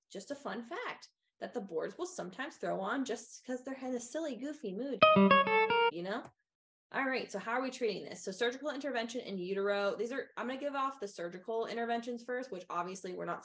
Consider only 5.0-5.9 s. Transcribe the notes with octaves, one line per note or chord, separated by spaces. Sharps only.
D#5
G3
C#5
A4
A#4